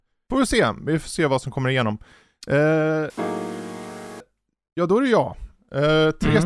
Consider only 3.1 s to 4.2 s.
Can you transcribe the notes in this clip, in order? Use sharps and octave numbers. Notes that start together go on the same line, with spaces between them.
A2 F#3 A#3 D#4 G#4